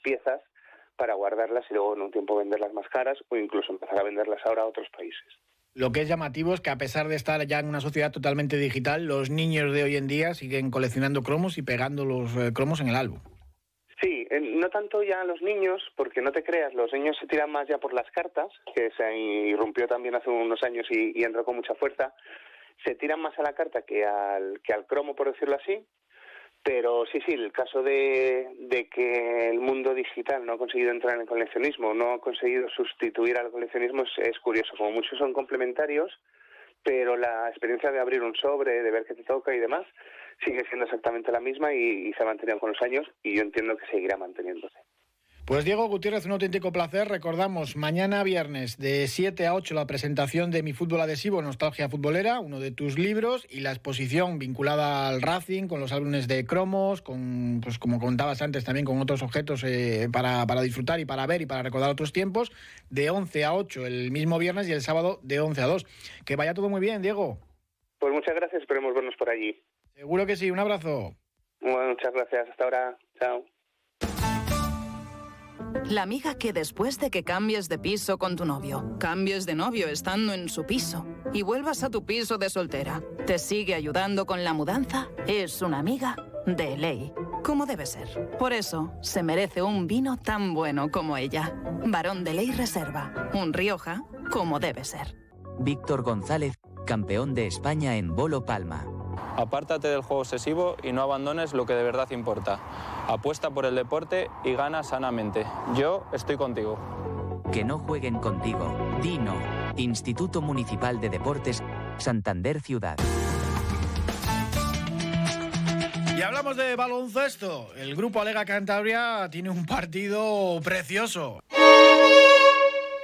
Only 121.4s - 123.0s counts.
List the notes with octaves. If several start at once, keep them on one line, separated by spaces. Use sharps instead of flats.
D#4 A4 C#5
C#5